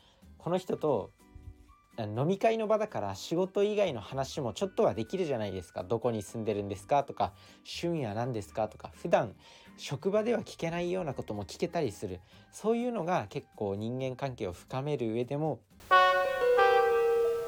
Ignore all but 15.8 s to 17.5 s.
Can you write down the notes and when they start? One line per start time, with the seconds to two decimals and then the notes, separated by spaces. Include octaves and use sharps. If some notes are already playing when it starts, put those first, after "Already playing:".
15.91 F#4 C#5
16.25 C5
16.41 B4
16.58 G4 A#4
16.92 A#4
17.25 E5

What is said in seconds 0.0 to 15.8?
この人と飲み会の場だから仕事以外の話もちょっとはできるじゃないですか。どこに住んでるんですかとか趣味は何ですかとか。普段職場では聞けないようなことも聞けたりする。そういうのが結構人間関係を深める上でも